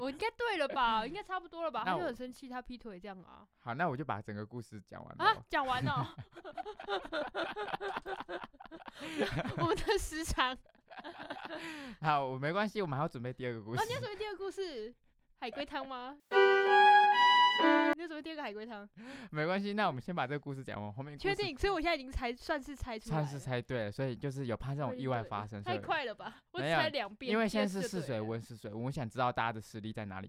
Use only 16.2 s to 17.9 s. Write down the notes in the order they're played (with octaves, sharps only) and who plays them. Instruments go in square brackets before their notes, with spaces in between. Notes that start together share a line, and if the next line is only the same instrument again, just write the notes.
[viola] G4 B4
G#5
B5
D4 E4